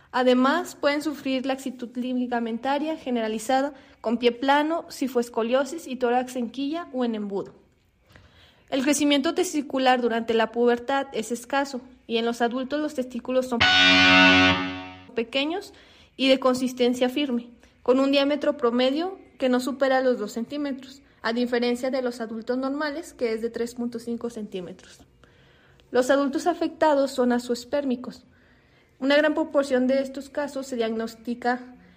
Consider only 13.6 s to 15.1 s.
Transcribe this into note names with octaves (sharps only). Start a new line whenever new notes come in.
F#2 F#5